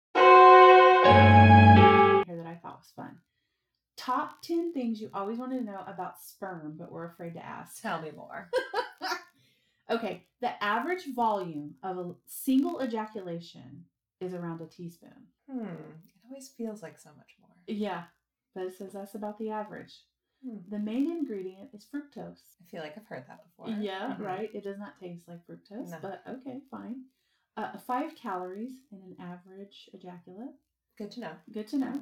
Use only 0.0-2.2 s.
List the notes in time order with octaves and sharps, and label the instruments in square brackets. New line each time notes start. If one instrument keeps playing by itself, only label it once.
[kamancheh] F#4 C5
[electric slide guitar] G2 A3 C#5 [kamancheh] G#5
[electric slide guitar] G4 A4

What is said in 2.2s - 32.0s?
here that I thought was fun. Top 10 things you always wanted to know about sperm, but were afraid to ask. Tell me more. Okay. The average volume of a single ejaculation is around a teaspoon. hmm. It always feels like so much more. Yeah. But it says that's about the average. Hmm. The main ingredient is fructose. I feel like I've heard that before. Yeah, Mhm. right. It does not taste like fructose, No. but okay, fine. Uh, five calories in an average ejaculate. Good to know. Good to know.